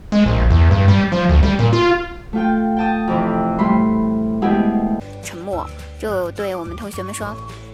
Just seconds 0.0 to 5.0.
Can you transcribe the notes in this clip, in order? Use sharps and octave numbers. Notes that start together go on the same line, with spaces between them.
G#3
A#1
E2
G2
G3
F3
D2
G3
A#2
F4
A3 F4 G5
G5 A5 D#6
F2 C3 E3
A2 G3 A3 B5 C6
B2 G#3 A3 E4 G4 G#4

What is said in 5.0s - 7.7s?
沉默，就对我们同学们说